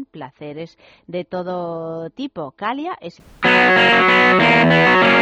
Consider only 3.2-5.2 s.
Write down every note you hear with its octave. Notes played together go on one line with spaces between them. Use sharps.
F#3 B3
A#3
F#3
B3
E2 A#3
B3
F#3
A#3 C#4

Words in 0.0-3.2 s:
placeres de todo tipo. Calia es